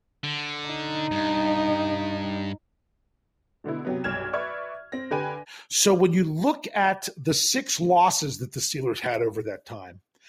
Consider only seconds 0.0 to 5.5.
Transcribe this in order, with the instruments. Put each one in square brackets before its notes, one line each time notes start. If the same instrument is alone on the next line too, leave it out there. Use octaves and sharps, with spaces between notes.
[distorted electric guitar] D3
[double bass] D#4
[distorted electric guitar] G2
[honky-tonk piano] B2 D3 B3 E4
C3 F#3 B3
B1 G2 F6 G#6 E7
B4 D5 E5 C#6 F6 G#6
C4 A#6
D3 G4 B4 G5 G#5 D#7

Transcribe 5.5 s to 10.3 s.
So when you look at the six losses that the Steelers had over that time,